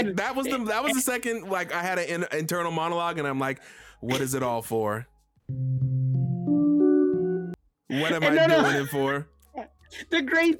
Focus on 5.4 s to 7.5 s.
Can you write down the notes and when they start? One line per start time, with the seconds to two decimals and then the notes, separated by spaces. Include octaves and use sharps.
5.49 C3
5.81 C3
6.14 F3
6.47 D4
6.80 F#4
7.13 F3